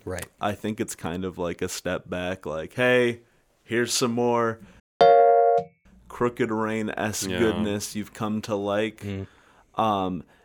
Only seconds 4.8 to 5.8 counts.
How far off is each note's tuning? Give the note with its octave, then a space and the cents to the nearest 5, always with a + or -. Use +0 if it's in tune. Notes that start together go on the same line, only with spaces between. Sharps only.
A#4 +0 C#5 +0 F5 +0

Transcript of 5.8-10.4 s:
Crooked Rain esque Yeah. goodness you've come to like. Um,